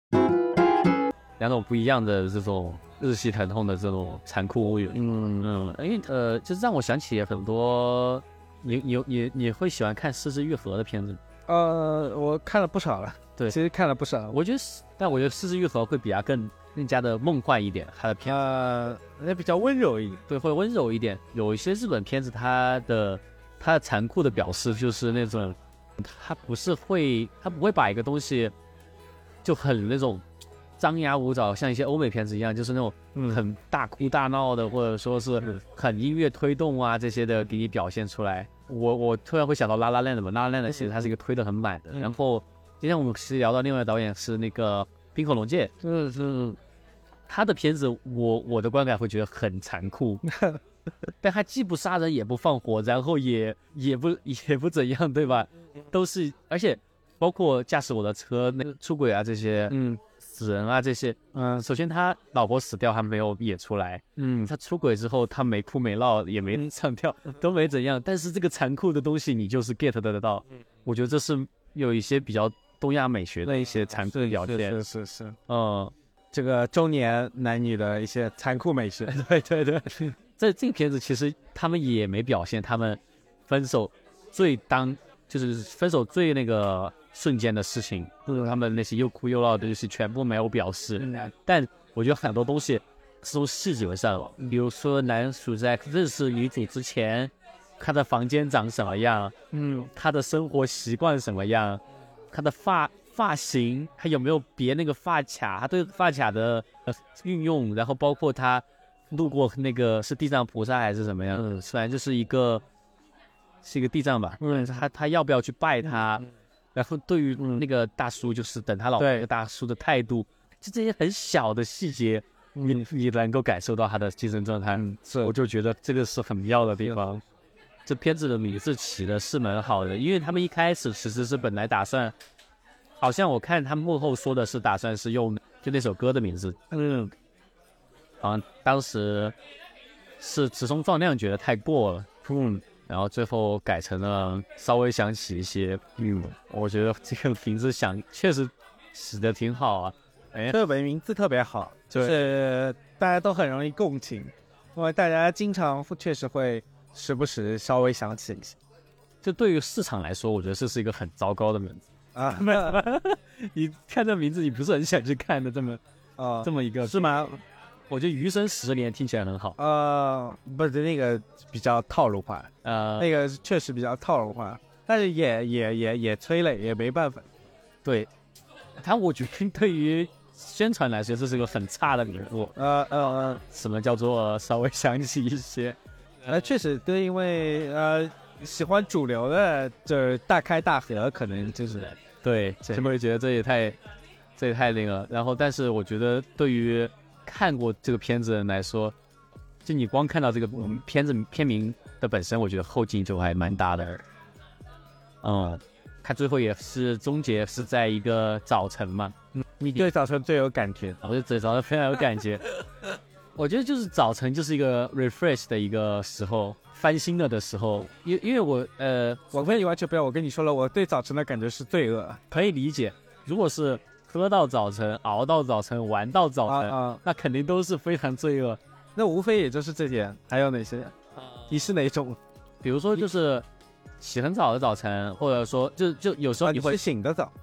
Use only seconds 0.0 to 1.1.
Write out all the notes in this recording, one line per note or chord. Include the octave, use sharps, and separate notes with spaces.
C4 E4 F#4 G#4
F4 B4
E4 F4 G4 G#4 F5 G5
C#4 G#4 A4 B4